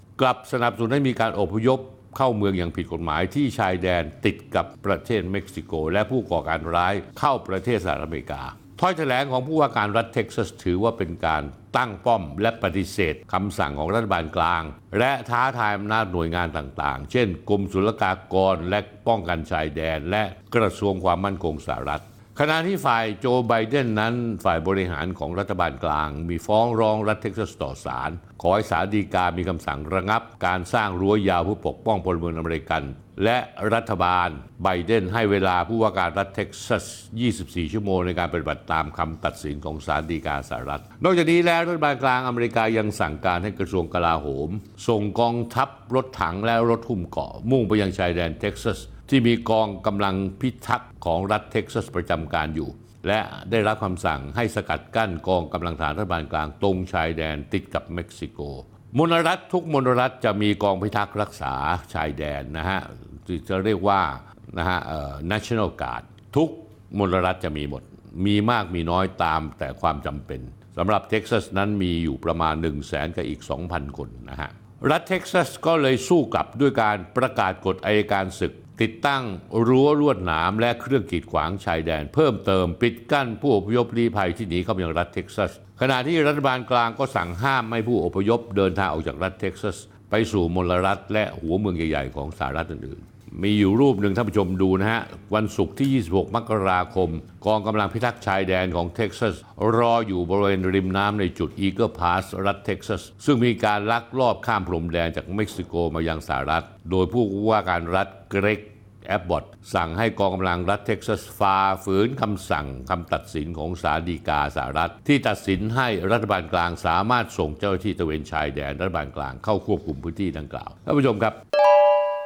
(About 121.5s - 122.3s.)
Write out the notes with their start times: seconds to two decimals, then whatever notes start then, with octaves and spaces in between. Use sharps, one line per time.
121.53 D5
121.59 G#5
121.64 B5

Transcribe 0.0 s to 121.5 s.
กลับสนับสนุนให้มีการอพยพเข้าเมืองอย่างผิดกฎหมายที่ชายแดนติดกับประเทศเม็กซิโก และผู้ก่อการร้ายเข้าประเทศสหรัฐอเมริกาถ้อยแถลงของผู้ว่าการรัฐเท็กซัสถือว่าเป็นการตั้งป้อมและปฏิเสธคำสั่งของรัฐบาลกลางและท้าทายอำนาจหน่วยงานต่างๆ เช่น กรมศุลกากรและป้องกันชายแดน และกระทรวงความมั่นคงสหรัฐขณะที่ฝ่ายโจไบเดนนั้นฝ่ายบริหารของรัฐบาลกลาง มีฟ้องร้องรัฐเท็กซัสต่อศาลขอให้ศาลฎีกามีคำสั่งระงับ การสร้างรั้วยาวเพื่อปกป้องพลเมืองอเมริกันและรัฐบาลไบเดนให้เวลาผู้ว่าการรัฐเท็กซัส 24 ชั่วโมงในการปฏิบัติตามคำตัดสินของศาลฎีกาสหรัฐ นอกจากนี้แล้วรัฐบาลกลางอเมริกายังสั่งการให้กระทรวงกลาโหม ส่งกองทัพรถถังและรถหุ้มเกราะมุ่งไปยังชายแดนเท็กซัสที่มีกองกำลังพิทักษ์ของรัฐเท็กซัสประจำการอยู่และได้รับคำสั่งให้สกัดกั้นกองกำลังทหารรัฐบาลกลางตรงชายแดนติดกับเม็กซิโกมลรัฐทุกมลรัฐจะมีกองพิทักษ์รักษาชายแดนนะฮะที่จะเรียกว่า นะฮะเอ่อ national guard ทุกมลรัฐจะมีหมดมีมากมีน้อยตามแต่ความจำเป็น สำหรับเท็กซัสนั้นมีอยู่ประมาณ 1 0 0 0 0แสนกับอีก 2,000 คนนะฮะ รัฐเท็กซัสก็เลยสู้กลับด้วยการประกาศกฎอายการศึก ติดตั้งรั้วลวดหนามและเครื่องกีดขวางชายแดน เพิ่มเติมปิดกั้นผู้อพยพลี้ภัยที่หนีเข้ามายังรัฐเท็กซัสขณะที่รัฐบาลกลางก็สั่งห้ามไม่ผู้อพยพเดินทางออกจากรัฐเท็กซัสไปสู่มลรัฐและหัวเมืองใหญ่ๆของสหรัฐอื่นๆ มีอยู่รูปหนึ่งท่านผู้ชมดูนะฮะ วันศุกร์ที่ 26 มกราคม กองกำลังพิทักษ์ชายแดนของเท็กซัสรออยู่บริเวณริมน้ำในจุดอีเกิลพาสรัฐเท็กซัส ซึ่งมีการลักลอบข้ามพรมแดนจากเม็กซิโกมายังสหรัฐ โดยผู้ว่าการรัฐเกรกแอบบอตสั่งให้กองกำลังรัฐเท็กซัสฝ่าฝืนคำสั่งคำตัดสินของศาลฎีกาสหรัฐ ที่ตัดสินให้รัฐบาลกลางสามารถส่งเจ้าหน้าที่ตระเวนชายแดนรัฐบาลกลางเข้าควบคุมพื้นที่ดังกล่าวท่านผู้ชมครับ